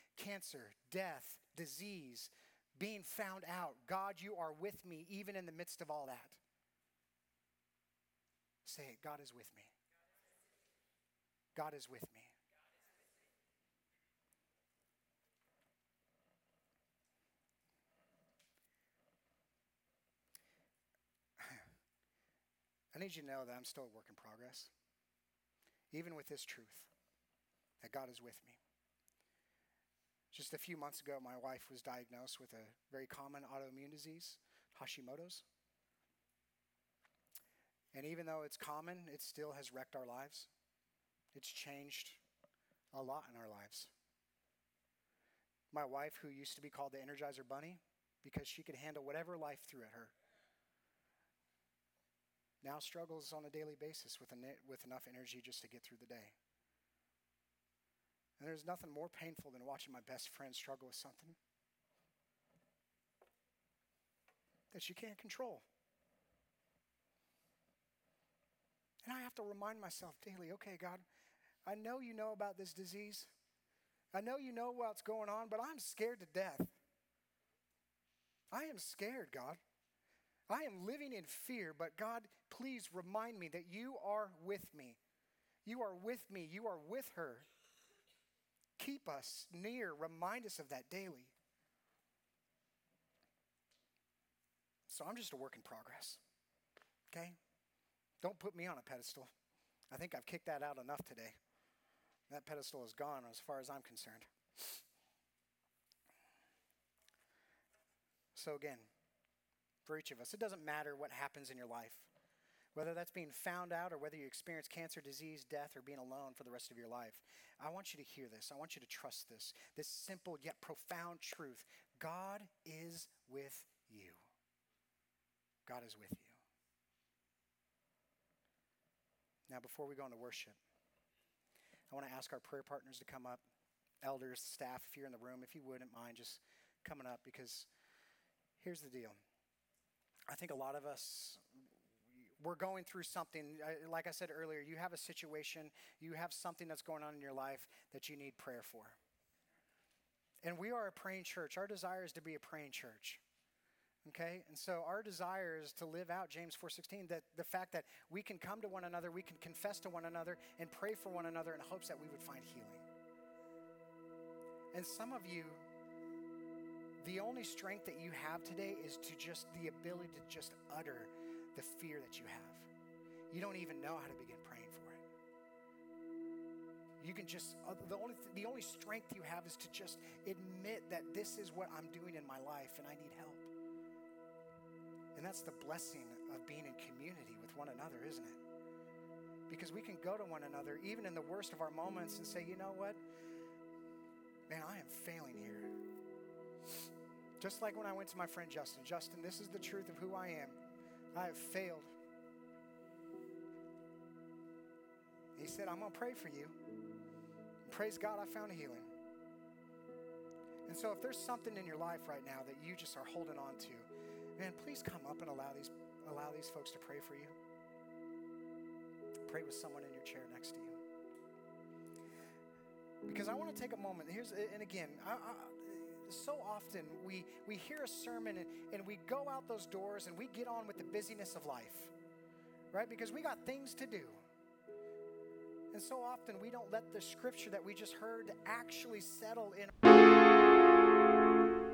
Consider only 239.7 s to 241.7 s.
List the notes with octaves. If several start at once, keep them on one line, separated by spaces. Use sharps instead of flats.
A3 C#4 F4 F#4 G#4 A4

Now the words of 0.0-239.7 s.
Cancer, death, disease, being found out. God, you are with me even in the midst of all that. Say it God is with me. God is with me. I need you to know that I'm still a work in progress. Even with this truth, that God is with me. Just a few months ago, my wife was diagnosed with a very common autoimmune disease, Hashimoto's. And even though it's common, it still has wrecked our lives. It's changed a lot in our lives. My wife, who used to be called the Energizer Bunny because she could handle whatever life threw at her, now struggles on a daily basis with, with enough energy just to get through the day. And there's nothing more painful than watching my best friend struggle with something that she can't control. And I have to remind myself daily okay, God, I know you know about this disease. I know you know what's going on, but I'm scared to death. I am scared, God. I am living in fear, but God, please remind me that you are with me. You are with me. You are with her. Keep us near. Remind us of that daily. So I'm just a work in progress. Okay? Don't put me on a pedestal. I think I've kicked that out enough today. That pedestal is gone as far as I'm concerned. So, again, for each of us, it doesn't matter what happens in your life, whether that's being found out or whether you experience cancer, disease, death, or being alone for the rest of your life. I want you to hear this. I want you to trust this. This simple yet profound truth God is with you. God is with you. Now, before we go into worship, I want to ask our prayer partners to come up, elders, staff, if you're in the room, if you wouldn't mind just coming up, because here's the deal. I think a lot of us, we're going through something. Uh, like I said earlier, you have a situation, you have something that's going on in your life that you need prayer for. And we are a praying church. Our desire is to be a praying church. Okay? And so our desire is to live out James 4:16 that the fact that we can come to one another, we can confess to one another and pray for one another in hopes that we would find healing. And some of you the only strength that you have today is to just the ability to just utter the fear that you have. You don't even know how to begin praying for it. You can just uh, the only the only strength you have is to just admit that this is what I'm doing in my life and I need help. And that's the blessing of being in community with one another, isn't it? Because we can go to one another, even in the worst of our moments, and say, you know what? Man, I am failing here. Just like when I went to my friend Justin Justin, this is the truth of who I am. I have failed. He said, I'm going to pray for you. Praise God, I found a healing. And so, if there's something in your life right now that you just are holding on to, man, please come up and allow these, allow these folks to pray for you. Pray with someone in your chair next to you. Because I want to take a moment. Here's, and again, I, I, so often we, we hear a sermon and, and we go out those doors and we get on with the busyness of life, right? Because we got things to do. And so often we don't let the scripture that we just heard actually settle in